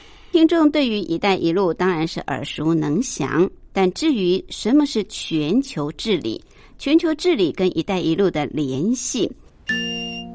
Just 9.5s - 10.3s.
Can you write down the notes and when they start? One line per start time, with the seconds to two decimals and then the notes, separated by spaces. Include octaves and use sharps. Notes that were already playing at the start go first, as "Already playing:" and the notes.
9.69 F3 A#3 A6 F7